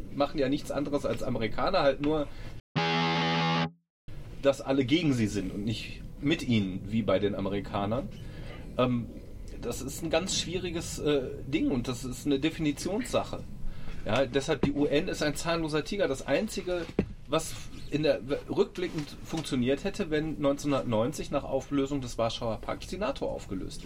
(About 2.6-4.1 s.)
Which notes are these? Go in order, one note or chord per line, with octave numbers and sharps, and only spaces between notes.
E2 G#4